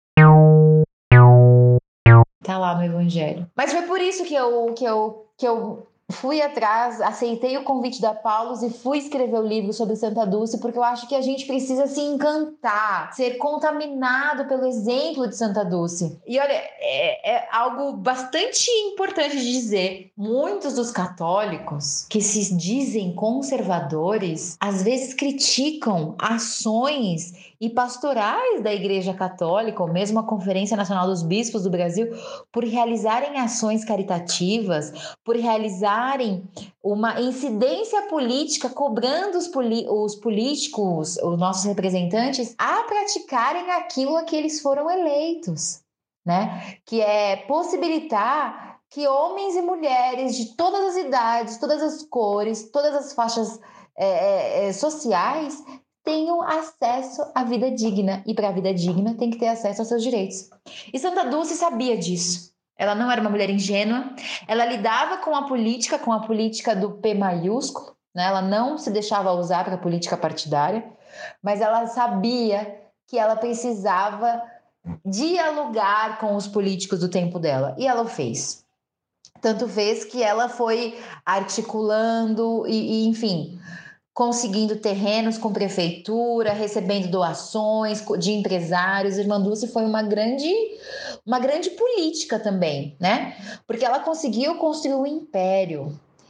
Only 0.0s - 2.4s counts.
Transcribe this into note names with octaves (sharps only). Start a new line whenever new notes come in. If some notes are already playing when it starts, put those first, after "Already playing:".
D#3
B2
A#2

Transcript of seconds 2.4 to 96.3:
Tá lá no Evangelho. Mas foi por isso que eu, que eu, que eu fui atrás, aceitei o convite da Paulus e fui escrever o livro sobre Santa Dulce, porque eu acho que a gente precisa se encantar, ser contaminado pelo exemplo de Santa Dulce. E olha, é, é algo bastante importante de dizer. Muitos dos católicos que se dizem conservadores, às vezes criticam ações e pastorais da Igreja Católica, ou mesmo a Conferência Nacional dos Bispos do Brasil, por realizarem ações caritativas, por realizarem uma incidência política, cobrando os, os políticos, os nossos representantes, a praticarem aquilo a que eles foram eleitos, né? Que é possibilitar que homens e mulheres de todas as idades, todas as cores, todas as faixas é, é, sociais tenham acesso à vida digna. E para a vida digna tem que ter acesso aos seus direitos. E Santa Dulce sabia disso. Ela não era uma mulher ingênua, ela lidava com a política, com a política do P maiúsculo, né? ela não se deixava usar para a política partidária, mas ela sabia que ela precisava dialogar com os políticos do tempo dela, e ela o fez. Tanto fez que ela foi articulando e, e enfim, conseguindo terrenos com prefeitura, recebendo doações de empresários. Irmã Dulce foi uma grande, uma grande política também, né? Porque ela conseguiu construir um império